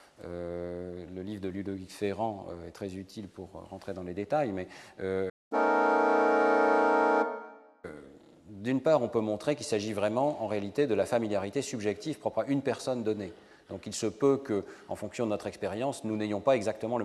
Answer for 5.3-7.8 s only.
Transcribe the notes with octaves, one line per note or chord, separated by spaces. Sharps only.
A3 B3 C#4 D#4 A4 A#4